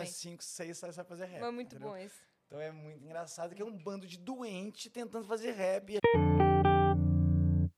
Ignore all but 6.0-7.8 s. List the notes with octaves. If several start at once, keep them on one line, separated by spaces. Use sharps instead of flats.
A#4
F2 D3 A4
G4
G4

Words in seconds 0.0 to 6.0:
nós cinco, seis sabe sabe fazer rap. Mas muito entendeu? bom esse. Então é muito engraçado que é um bando de doente tentando fazer rap e a